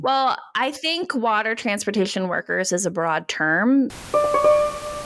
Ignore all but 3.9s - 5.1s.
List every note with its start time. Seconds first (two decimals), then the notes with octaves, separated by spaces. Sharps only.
4.14 D5
4.24 E6
4.34 C#5
4.44 D5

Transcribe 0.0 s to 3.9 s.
Well, I think water transportation workers is a broad term.